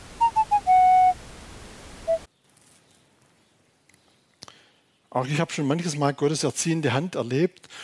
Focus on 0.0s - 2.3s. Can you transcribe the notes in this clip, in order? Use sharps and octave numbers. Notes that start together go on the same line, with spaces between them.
A#5
A5
G#5
F#5
E5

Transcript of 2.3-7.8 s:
Auch ich habe schon manches Mal Gottes erziehende Hand erlebt.